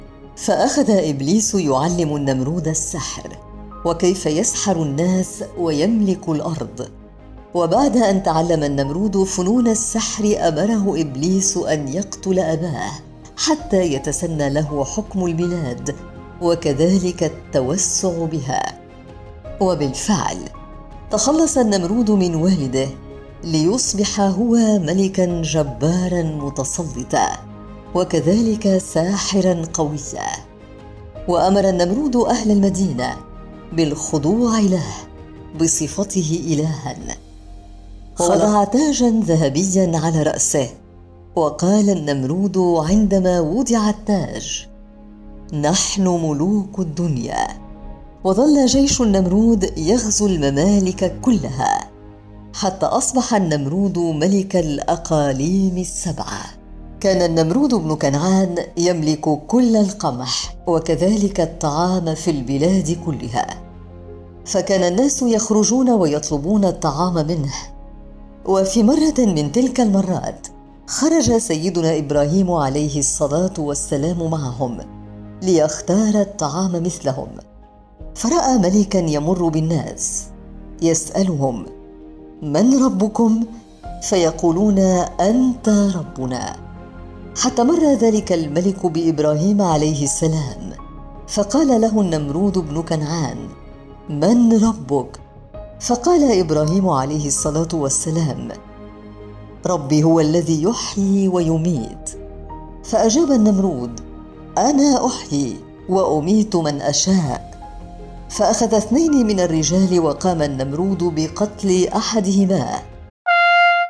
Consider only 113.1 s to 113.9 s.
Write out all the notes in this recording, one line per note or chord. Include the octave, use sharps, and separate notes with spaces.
F5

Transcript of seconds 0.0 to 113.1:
فأخذ إبليس يعلم النمرود السحر وكيف يسحر الناس ويملك الأرض. وبعد أن تعلم النمرود فنون السحر امره إبليس أن يقتل أباه حتى يتسنى له حكم البلاد وكذلك التوسع بها. وبالفعل تخلص النمرود من والده ليصبح هو ملكا جبارا متسلطا وكذلك ساحرا قويا. وأمر النمرود أهل المدينة بالخضوع له بصفته الها. ووضع تاجا ذهبيا على رأسه. وقال النمرود عندما وضع التاج نحن ملوك الدنيا. وظل جيش النمرود يغزو الممالك كلها حتى أصبح النمرود ملك الأقاليم السبعة. كان النمرود بن كنعان يملك كل القمح وكذلك الطعام في البلاد كلها. فكان الناس يخرجون ويطلبون الطعام منه. وفي مرة من تلك المرات خرج سيدنا إبراهيم عليه الصلاة والسلام معهم ليختار الطعام مثلهم. فرأى ملكا يمر بالناس. يسألهم من ربكم؟ فيقولون أنت ربنا. حتى مر ذلك الملك بإبراهيم عليه السلام. فقال له النمرود بن كنعان من ربك؟ فقال إبراهيم عليه الصلاة والسلام ربي هو الذي يحيي ويميت. فأجاب النمرود أنا أحيي وأميت من أشاء. فأخذ اثنين من الرجال وقام النمرود بقتل أحدهما